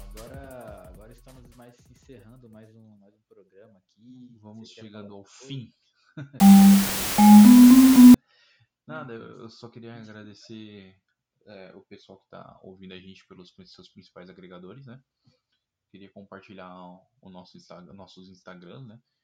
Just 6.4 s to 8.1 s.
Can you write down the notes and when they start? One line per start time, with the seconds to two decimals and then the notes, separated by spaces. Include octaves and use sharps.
6.41 G3
7.18 G#3
7.45 B3
7.70 C4
7.96 B3